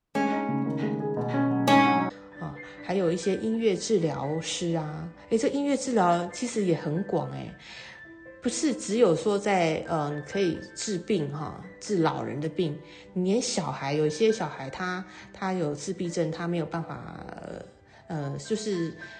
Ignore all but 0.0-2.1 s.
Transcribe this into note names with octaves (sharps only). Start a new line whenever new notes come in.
G#3 C#4
D#4
C#3
D#3
G#3
G#4
B2
C#4
F#3
G#2 C#4
F#3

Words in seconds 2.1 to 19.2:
啊，还有一些音乐治疗师啊，诶，这音乐治疗其实也很广诶。不是只有说在呃可以治病哈，治老人的病，你连小孩有些小孩他他有自闭症，他没有办法呃就是